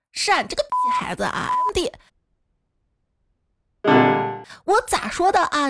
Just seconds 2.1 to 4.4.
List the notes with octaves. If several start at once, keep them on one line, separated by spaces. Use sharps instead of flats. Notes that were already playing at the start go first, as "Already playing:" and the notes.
A#2 D3 G3 G#3